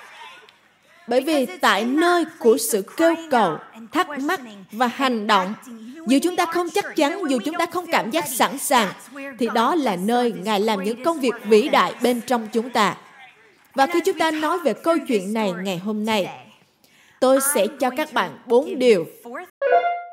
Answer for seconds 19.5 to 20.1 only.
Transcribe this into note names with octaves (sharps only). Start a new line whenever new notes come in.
C#5
B4
F5